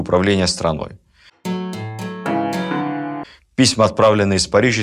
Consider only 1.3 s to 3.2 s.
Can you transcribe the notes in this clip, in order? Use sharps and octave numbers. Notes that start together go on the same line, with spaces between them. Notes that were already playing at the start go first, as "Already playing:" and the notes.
F#3 A3
A2
F#3 A3
G#2 C#3 E3
F#3 C#4 E4
D3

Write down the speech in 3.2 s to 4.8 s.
Письма, отправленные из Парижа,